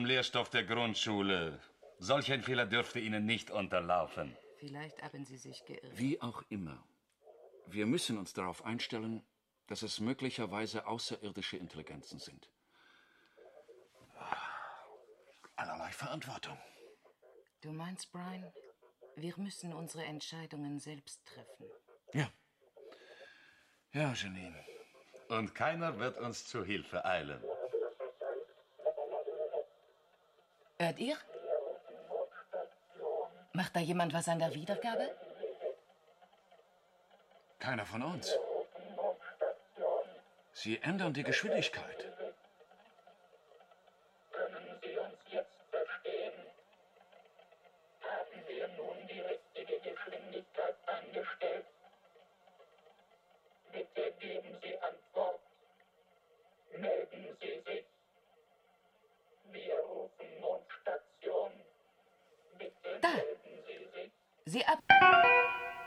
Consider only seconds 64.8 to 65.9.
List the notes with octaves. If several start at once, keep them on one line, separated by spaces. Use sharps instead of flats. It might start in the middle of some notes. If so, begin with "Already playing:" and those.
G5
F#4
F5
B4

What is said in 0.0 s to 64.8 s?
Lehrstoff der Grundschule. Solch ein Fehler dürfte Ihnen nicht unterlaufen. Vielleicht haben Sie sich geirrt. Wie auch immer. Wir müssen uns darauf einstellen, dass es möglicherweise außerirdische Intelligenzen sind. Allerlei Verantwortung. Du meinst, Brian, wir müssen unsere Entscheidungen selbst treffen. Ja. Ja, Janine. Und keiner wird uns zu Hilfe eilen. Hört ihr? Macht da jemand was an der Wiedergabe? Keiner von uns. Sie ändern die Geschwindigkeit.